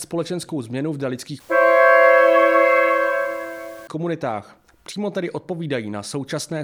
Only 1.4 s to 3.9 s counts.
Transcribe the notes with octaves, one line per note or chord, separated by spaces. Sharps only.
E4 C5 C#5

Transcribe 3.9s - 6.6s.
komunitách. Přímo tedy odpovídají na současné